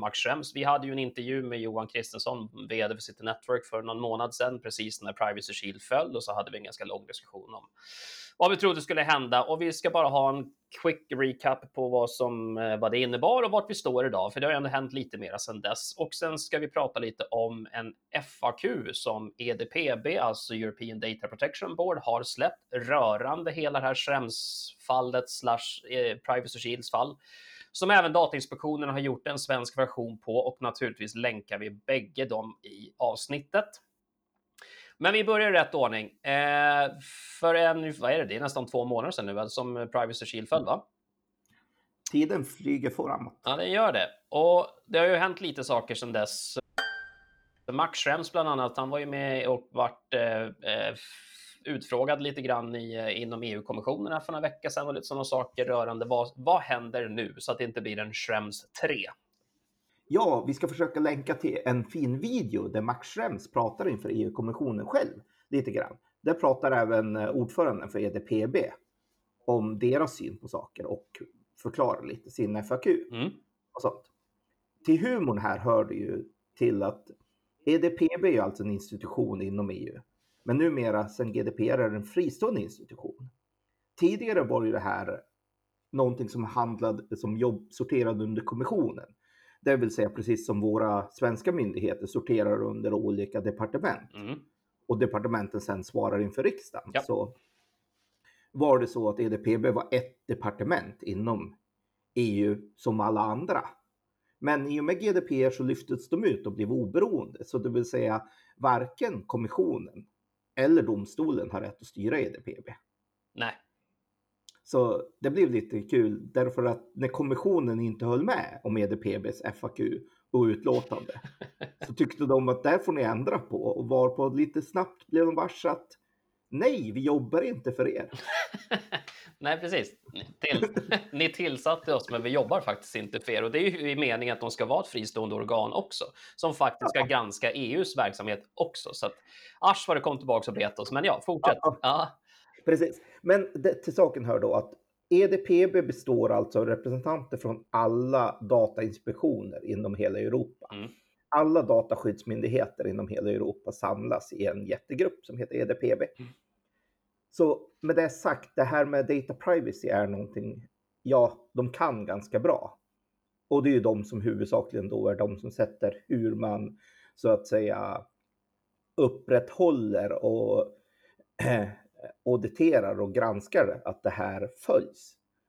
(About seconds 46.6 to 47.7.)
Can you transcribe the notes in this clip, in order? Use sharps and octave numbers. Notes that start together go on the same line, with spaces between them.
G6